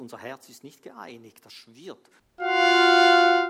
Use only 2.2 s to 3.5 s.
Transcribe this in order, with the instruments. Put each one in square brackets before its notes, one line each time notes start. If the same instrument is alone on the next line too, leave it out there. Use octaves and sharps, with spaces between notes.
[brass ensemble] F4 F#4 F5 F#5